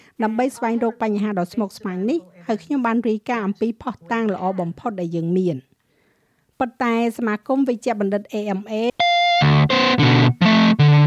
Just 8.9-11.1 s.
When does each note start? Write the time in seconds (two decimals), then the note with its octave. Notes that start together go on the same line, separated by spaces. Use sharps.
9.00 F5
9.41 D2
9.70 B3 C5
9.99 B2 D3
10.42 F3 A3
10.79 D3